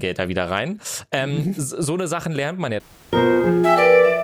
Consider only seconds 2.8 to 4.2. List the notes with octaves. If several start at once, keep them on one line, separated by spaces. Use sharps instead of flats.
B2 B3 F4 A#4 C5
F3 G#4
E5 G5 G#5
A#4 B4 D5 E6
E5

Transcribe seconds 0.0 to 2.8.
Geld da wieder rein. Ähm, so so eine Sachen lernt man ja